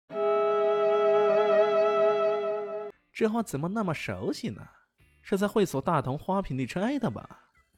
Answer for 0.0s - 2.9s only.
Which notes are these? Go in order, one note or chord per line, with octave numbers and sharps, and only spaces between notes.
G#3 E5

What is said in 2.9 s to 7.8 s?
这花怎么那么熟悉呢？”是在会所大堂花瓶里摘的吧？